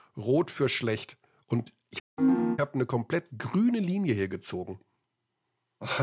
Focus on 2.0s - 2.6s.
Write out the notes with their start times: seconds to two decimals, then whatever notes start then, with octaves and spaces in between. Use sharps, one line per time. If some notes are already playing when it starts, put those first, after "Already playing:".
2.18 D#3 C4
2.28 F3
2.36 D#3 A#3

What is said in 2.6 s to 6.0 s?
habe eine komplett grüne Linie hier gezogen.